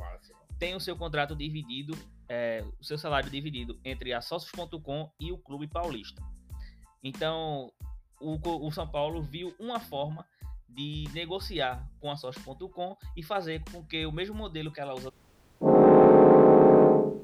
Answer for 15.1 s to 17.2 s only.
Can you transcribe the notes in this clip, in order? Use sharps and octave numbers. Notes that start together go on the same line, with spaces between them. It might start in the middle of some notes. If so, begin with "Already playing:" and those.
D3 D#3 F#3 G#3 A3 C4